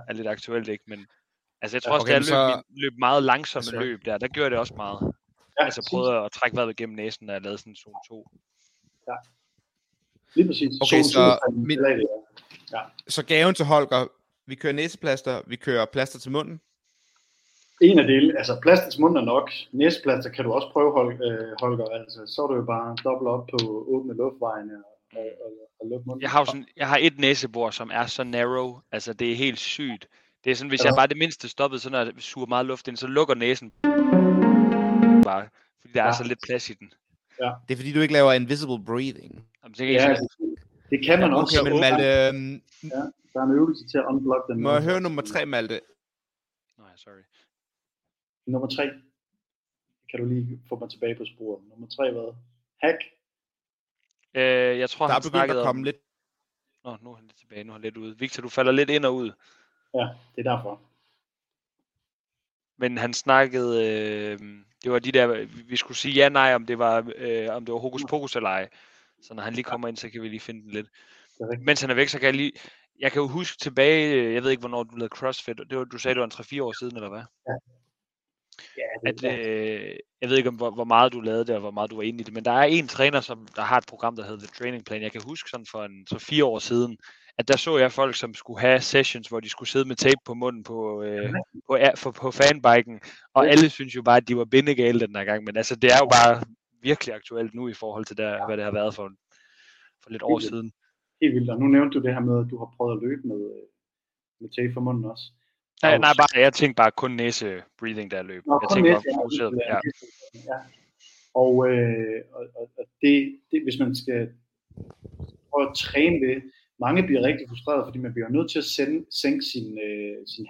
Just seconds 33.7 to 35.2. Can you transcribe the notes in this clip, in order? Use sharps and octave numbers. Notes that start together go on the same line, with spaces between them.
D4
C4
F#3
G#3 A#3
A#3
A#3